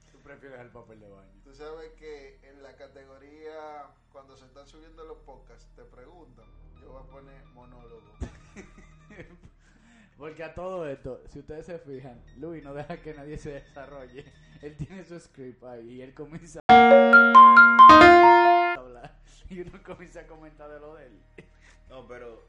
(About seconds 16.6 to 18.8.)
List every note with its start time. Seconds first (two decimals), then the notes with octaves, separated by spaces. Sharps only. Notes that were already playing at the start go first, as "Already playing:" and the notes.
16.69 A#3 F#5
16.91 C#5
17.13 F6
17.35 C6
17.57 F6
17.79 C6
17.89 D#4
18.01 F4 F5
18.23 A#5
18.45 F5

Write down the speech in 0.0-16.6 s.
Tú prefieres el papel de baño. tú sabes que en la categoría, cuando se están subiendo los podcasts, te preguntan. Yo voy a poner monólogo. Porque a todo esto, si ustedes se fijan, Luis no deja que nadie se desarrolle. Él tiene su script ahí y él comienza